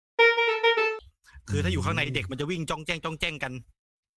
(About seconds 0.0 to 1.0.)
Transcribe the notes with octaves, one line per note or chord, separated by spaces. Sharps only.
A#4
A#4
A4
A#4
A4